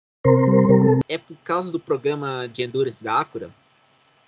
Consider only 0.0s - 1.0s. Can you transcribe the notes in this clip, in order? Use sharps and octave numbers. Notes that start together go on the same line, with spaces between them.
C3 A#4 C5
G3
C3 A#4
A4